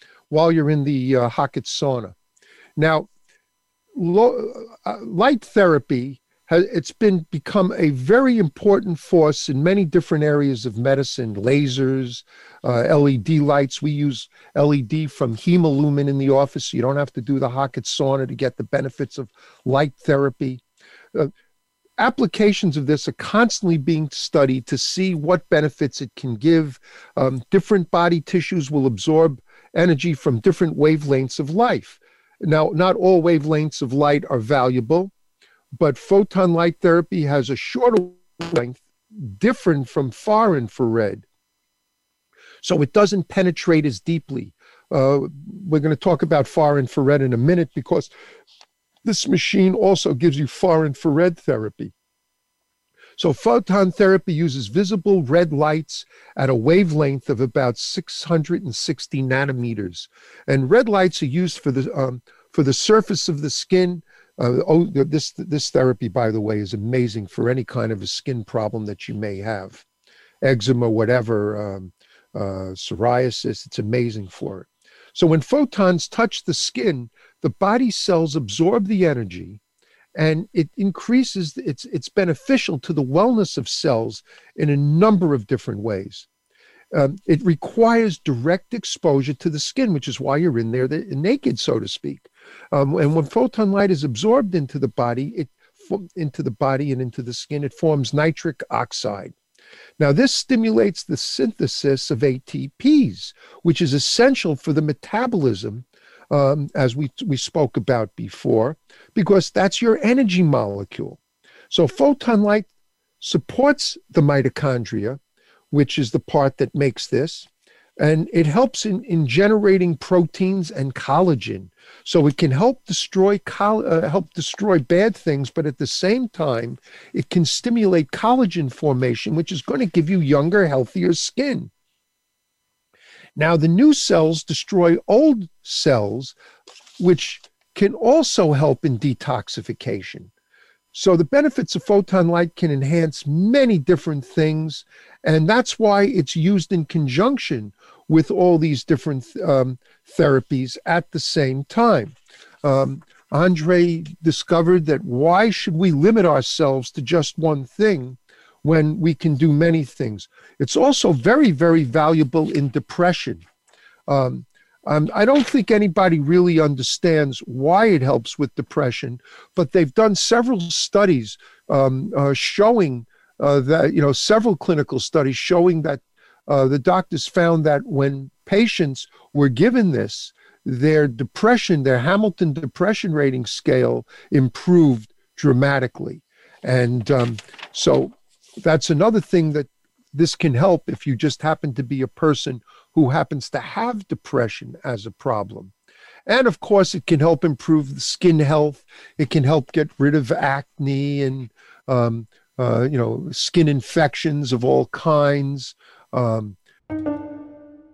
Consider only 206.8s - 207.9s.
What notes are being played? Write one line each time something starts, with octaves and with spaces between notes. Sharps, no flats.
D#4
D4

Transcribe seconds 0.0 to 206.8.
while you're in the uh, Hocatt sauna. Now, lo- uh, light therapy has it's been become a very important force in many different areas of medicine lasers uh, led lights. We use led from hemalumin in the office so you don't have to do the Hocatt sauna to get the benefits of light therapy. Uh, applications of this are constantly being studied to see what benefits it can give. Um, different body tissues will absorb energy from different wavelengths of life. Now not all wavelengths of light are valuable but photon light therapy has a shorter length, different from far infrared. So it doesn't penetrate as deeply. Uh, we're going to talk about far infrared in a minute because this machine also gives you far infrared therapy. So, photon therapy uses visible red lights at a wavelength of about 660 nanometers. And red lights are used for the, um, for the surface of the skin uh, oh, this this therapy, by the way, is amazing for any kind of a skin problem that you may have, eczema, whatever, um, uh, psoriasis. It's amazing for it. So when photons touch the skin, the body cells absorb the energy, and it increases. It's it's beneficial to the wellness of cells in a number of different ways. Um, it requires direct exposure to the skin, which is why you're in there the, naked, so to speak. Um, and when photon light is absorbed into the body, it into the body and into the skin, it forms nitric oxide. Now, this stimulates the synthesis of ATPs, which is essential for the metabolism, um, as we, we spoke about before, because that's your energy molecule. So, photon light supports the mitochondria, which is the part that makes this and it helps in, in generating proteins and collagen. So it can help destroy coll- uh, help destroy bad things but at the same time it can stimulate collagen formation which is going to give you younger healthier skin. Now the new cells destroy old cells which can also help in detoxification so the benefits of photon light can enhance many different things, and that's why it's used in conjunction with all these different um, therapies at the same time. Um, Andre discovered that why should we limit ourselves to just one thing when we can do many things? It's also very, very valuable in depression. Um, um, I don't think anybody really understands why it helps with depression, but they've done several studies um, uh, showing uh, that, you know, several clinical studies showing that uh, the doctors found that when patients were given this, their depression, their Hamilton depression rating scale improved dramatically. And um, so that's another thing that this can help if you just happen to be a person who happens to have depression as a problem. And of course, it can help improve the skin health. It can help get rid of acne and, um, uh, you know, skin infections of all kinds. Um,